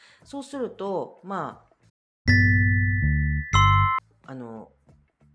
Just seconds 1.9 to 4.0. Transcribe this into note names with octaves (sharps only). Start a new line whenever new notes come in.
A#1 G2 B3 A6 B6
D2
G1 C6 E6 C7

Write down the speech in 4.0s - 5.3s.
ああの